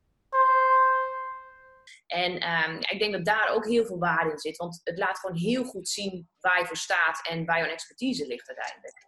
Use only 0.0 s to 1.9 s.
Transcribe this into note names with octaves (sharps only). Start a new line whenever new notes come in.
C5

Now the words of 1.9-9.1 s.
En ehm, ja, ik denk dat daar ook heel veel waarde in zit. Want het laat gewoon heel goed zien waar je voor staat en waar jouw expertise ligt uiteindelijk.